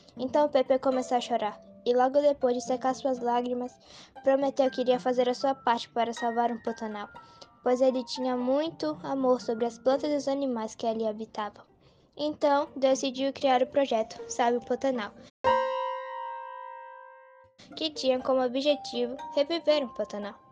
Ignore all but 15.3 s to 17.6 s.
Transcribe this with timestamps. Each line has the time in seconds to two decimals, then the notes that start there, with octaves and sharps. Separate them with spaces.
15.44 C5 A#5 B5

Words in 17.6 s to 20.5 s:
que tinha como objetivo reviver um Pantanal.